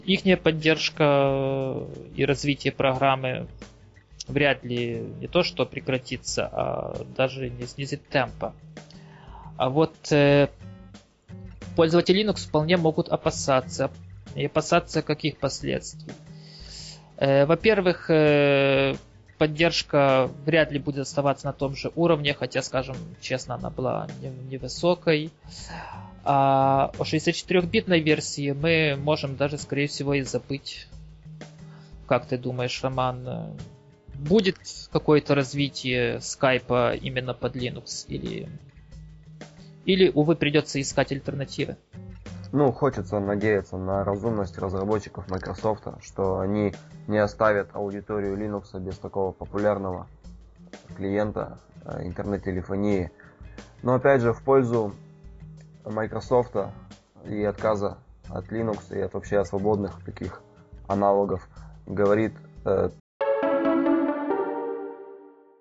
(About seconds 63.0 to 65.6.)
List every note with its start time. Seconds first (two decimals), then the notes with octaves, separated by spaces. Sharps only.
63.21 A4 C#5
63.43 C#4 E4
63.65 C#4 E4
63.86 D4
64.08 D4
64.30 G4 A#4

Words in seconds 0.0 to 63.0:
их поддержка и развитие программы вряд ли не то что прекратится, а даже не снизит темпа. А вот э, пользователи Linux вполне могут опасаться. И опасаться каких последствий? Э, во-первых, э, поддержка вряд ли будет оставаться на том же уровне, хотя, скажем честно, она была невысокой. А о 64-битной версии мы можем даже, скорее всего, и забыть. Как ты думаешь, Роман, будет какое-то развитие скайпа именно под Linux или, или увы, придется искать альтернативы? Ну, хочется надеяться на разумность разработчиков Microsoft, что они не оставят аудиторию Linux без такого популярного клиента э, интернет-телефонии. Но опять же, в пользу Microsoft и отказа от Linux и от вообще свободных таких аналогов говорит э,